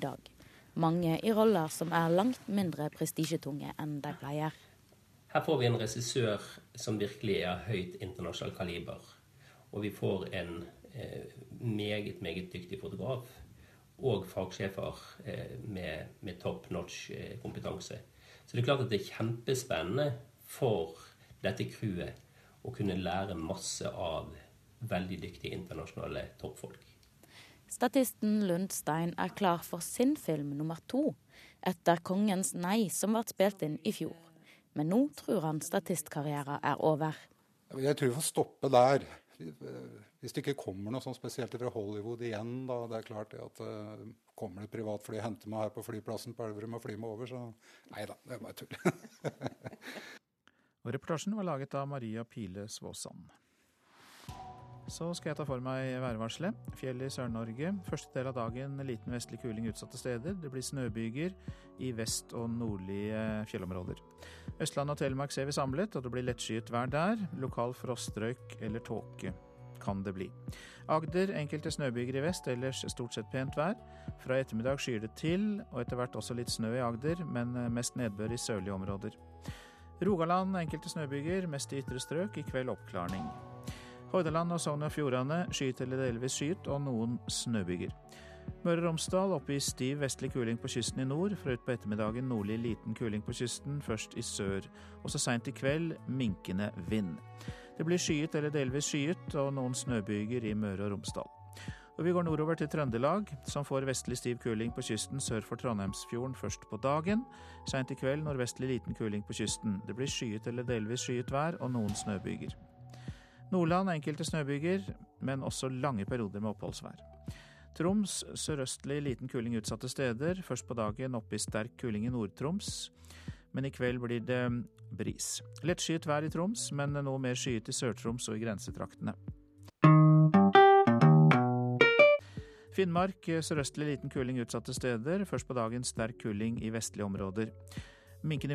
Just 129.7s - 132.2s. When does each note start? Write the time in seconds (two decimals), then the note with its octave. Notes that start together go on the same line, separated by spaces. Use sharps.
129.84 D#3
130.34 G2
130.55 G4
130.87 A#2
131.01 D#2
131.33 B2
131.81 A#4
131.99 D5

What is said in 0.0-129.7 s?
dag. Mange i roller som er langt mindre prestisjetunge enn de pleier. Her får vi en regissør som virkelig er høyt internasjonal kaliber. Og vi får en eh, meget, meget dyktig fotograf og fagsjefer eh, med, med top notch eh, kompetanse. Så det er klart at det er kjempespennende for dette crewet å kunne lære masse av veldig dyktige internasjonale toppfolk. Statisten Lundstein er klar for sin film nummer to, etter 'Kongens nei', som ble spilt inn i fjor. Men nå tror han statistkarrieren er over. Jeg tror vi får stoppe der. Hvis det ikke kommer noe sånn spesielt fra Hollywood igjen, da det er klart at uh, kommer det et privatfly og henter meg her på flyplassen på Elverum og flyr meg over, så nei da, det er bare tull. og reportasjen var laget av Maria Pile Svåsand. Så skal jeg ta for meg værvarselet. Fjell i Sør-Norge. Første del av dagen liten vestlig kuling utsatte steder. Det blir snøbyger i vest- og nordlige fjellområder. Østland og Telemark ser vi samlet, og det blir lettskyet vær der. Lokal frostrøyk eller tåke. kan det bli. Agder enkelte snøbyger i vest, ellers stort sett pent vær. Fra ettermiddag skyer det til, og etter hvert også litt snø i Agder, men mest nedbør i sørlige områder. Rogaland enkelte snøbyger, mest i ytre strøk. I kveld oppklarning. Hordaland og Sogn og Fjordane skyet eller delvis skyet, og noen snøbyger. Møre og Romsdal oppe i stiv vestlig kuling på kysten i nord. Fra utpå ettermiddagen nordlig liten kuling på kysten, først i sør. Og så seint i kveld minkende vind. Det blir skyet eller delvis skyet, og noen snøbyger i Møre og Romsdal. Og Vi går nordover til Trøndelag, som får vestlig stiv kuling på kysten sør for Trondheimsfjorden først på dagen. Seint i kveld nordvestlig liten kuling på kysten. Det blir skyet eller delvis skyet vær og noen snøbyger. Nordland enkelte snøbyger, men også lange perioder med oppholdsvær. Troms sørøstlig liten kuling utsatte steder. Først på dagen opp i sterk kuling i Nord-Troms. Men i kveld blir det bris. Lettskyet vær i Troms, men noe mer skyet i Sør-Troms og i grensetraktene.